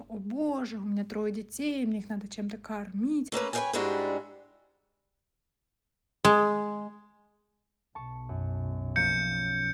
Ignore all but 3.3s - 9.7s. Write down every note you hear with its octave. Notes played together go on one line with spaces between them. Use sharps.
A3 A#3 C#4 B4
B4 C#5 D#5 F5 G5 G#5
G#2 G3 G#3 D4 E4 F#4
G#3
B1 A5 C#6
F#2
F3 A#3 C#4 G6 C#7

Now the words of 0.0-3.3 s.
о боже, у меня трое детей, мне их надо чем-то кормить,